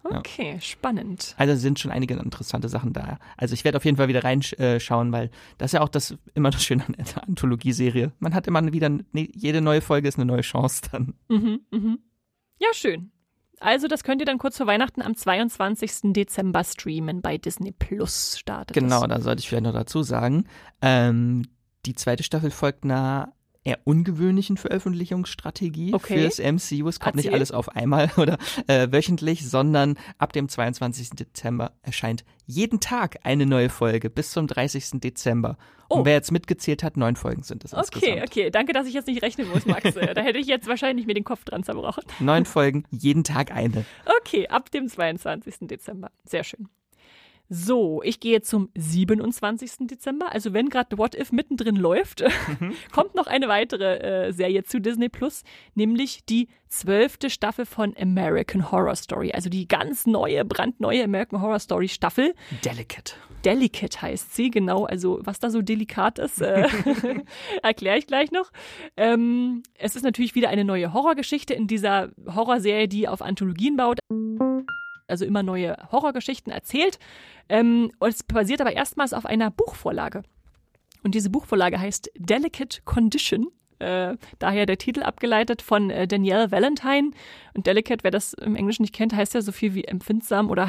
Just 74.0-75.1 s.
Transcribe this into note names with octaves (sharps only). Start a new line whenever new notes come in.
A3
C4
F6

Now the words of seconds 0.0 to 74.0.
Okay, ja. spannend. Also sind schon einige interessante Sachen da. Also ich werde auf jeden Fall wieder reinschauen, weil das ist ja auch das immer das Schöne an der Anthologieserie. Man hat immer wieder, jede neue Folge ist eine neue Chance dann. Mhm, mhm. Ja, schön. Also, das könnt ihr dann kurz vor Weihnachten am 22. Dezember streamen bei Disney Plus startet. Genau, da sollte ich vielleicht noch dazu sagen. Ähm, die zweite Staffel folgt einer eher ungewöhnlichen Veröffentlichungsstrategie okay. fürs MCU. Es kommt Erzähl. nicht alles auf einmal oder äh, wöchentlich, sondern ab dem 22. Dezember erscheint jeden Tag eine neue Folge bis zum 30. Dezember. Oh. Und wer jetzt mitgezählt hat, neun Folgen sind es okay, insgesamt. Okay, okay. Danke, dass ich jetzt nicht rechnen muss, Max. da hätte ich jetzt wahrscheinlich mir den Kopf dran zerbrochen. Neun Folgen, jeden Tag eine. Okay, ab dem 22. Dezember. Sehr schön. So, ich gehe zum 27. Dezember. Also wenn gerade What If mittendrin läuft, mhm. kommt noch eine weitere äh, Serie zu Disney Plus, nämlich die zwölfte Staffel von American Horror Story. Also die ganz neue, brandneue American Horror Story Staffel. Delicate. Delicate heißt sie, genau. Also was da so delikat ist, äh, erkläre ich gleich noch. Ähm, es ist natürlich wieder eine neue Horrorgeschichte in dieser Horrorserie, die auf Anthologien baut,